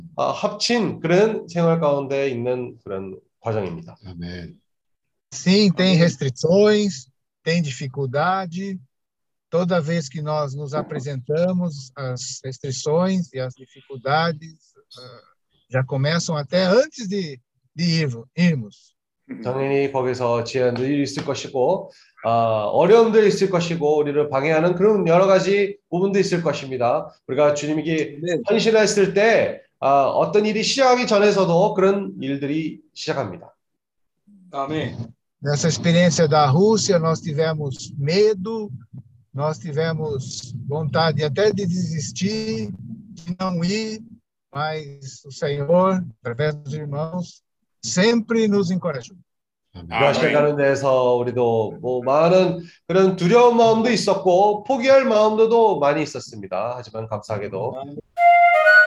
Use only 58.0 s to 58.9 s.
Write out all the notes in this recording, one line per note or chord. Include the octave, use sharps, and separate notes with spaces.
F5
D#5
F#6